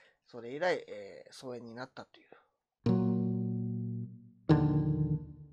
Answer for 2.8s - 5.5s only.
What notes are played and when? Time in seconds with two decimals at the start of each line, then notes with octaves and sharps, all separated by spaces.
2.86 A#2 F#3
4.49 A#1 D#2 D3 D#3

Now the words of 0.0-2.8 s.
それ以来、えー、疎遠になったという。